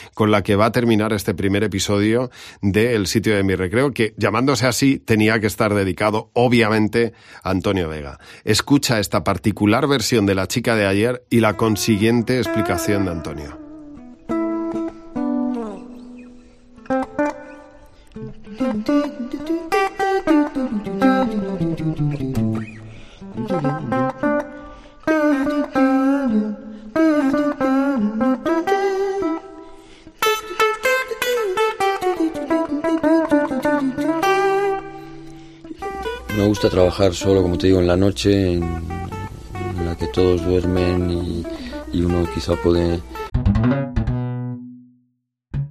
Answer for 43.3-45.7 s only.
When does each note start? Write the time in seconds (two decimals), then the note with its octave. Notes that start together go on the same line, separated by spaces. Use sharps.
43.34 B2
43.46 G2
43.55 A2
43.63 B2
43.71 C#3
43.96 A2
44.07 B2
45.54 C#3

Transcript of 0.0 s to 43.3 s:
con la que va a terminar este primer episodio del sitio de mi recreo, que llamándose así tenía que estar dedicado obviamente a Antonio Vega. Escucha esta particular versión de La chica de ayer y la consiguiente explicación de Antonio. Me gusta trabajar solo, como te digo, en la noche, en, la que todos duermen y, y uno quizá puede,